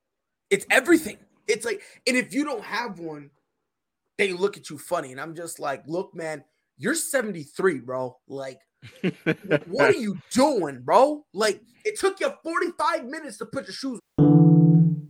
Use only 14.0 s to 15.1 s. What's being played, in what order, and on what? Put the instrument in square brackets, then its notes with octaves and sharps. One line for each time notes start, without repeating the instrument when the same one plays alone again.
[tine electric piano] D3 E3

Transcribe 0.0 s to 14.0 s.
It's everything. It's like, and if you don't have one, they look at you funny. And I'm just like, look, man, you're 73, bro. Like, what are you doing, bro? Like, it took you 45 minutes to put your shoes